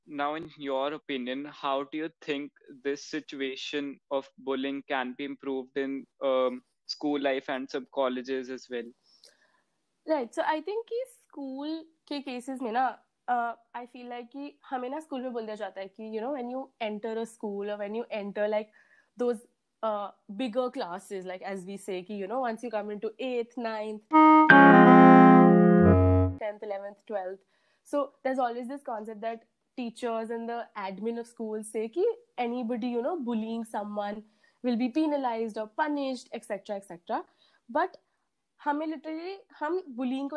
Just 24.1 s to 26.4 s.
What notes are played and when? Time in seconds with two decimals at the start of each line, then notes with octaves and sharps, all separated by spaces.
24.13 D#4
24.50 F3 G#3 C#4 G6
24.73 C4
24.85 C4
25.81 F#2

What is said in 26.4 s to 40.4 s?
10th 11th 12th so there's always this concept that teachers and the admin of schools say कि anybody you know bullying someone will be penalized or punished etc etc but हमें literally हम bullying को